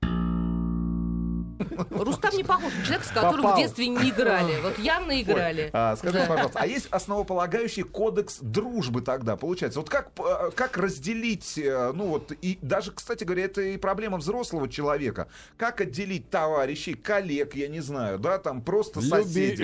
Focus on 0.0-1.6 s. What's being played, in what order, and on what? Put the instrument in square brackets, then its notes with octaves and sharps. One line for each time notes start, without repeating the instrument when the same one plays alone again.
[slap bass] A#1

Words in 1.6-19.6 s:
Рустам не похож на человека, с которым Попал. в детстве не играли. Вот явно играли. А, скажи, Да. пожалуйста, а есть основополагающий кодекс дружбы тогда, получается? Вот как, э, как разделить, э, ну вот, и даже, кстати говоря, это и проблема взрослого человека. Как отделить товарищей, коллег, я не знаю, да, там просто Люби- соседей.